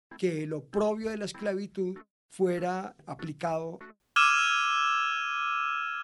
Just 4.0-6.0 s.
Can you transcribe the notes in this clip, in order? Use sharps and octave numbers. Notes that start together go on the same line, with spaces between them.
D6 E6 F6 G#6 D#7 E7